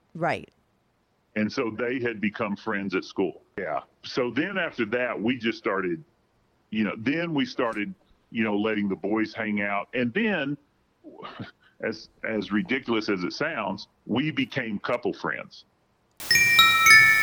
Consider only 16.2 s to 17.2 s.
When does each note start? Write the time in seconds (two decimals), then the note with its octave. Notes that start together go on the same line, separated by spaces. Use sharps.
16.31 A#6 D7
16.59 E6
16.86 A6 C#7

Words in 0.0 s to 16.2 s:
Right. And so they had become friends at school. Yeah. So then after that, we just started, you know, then we started, you know, letting the boys hang out. And then, as as ridiculous as it sounds, we became couple friends.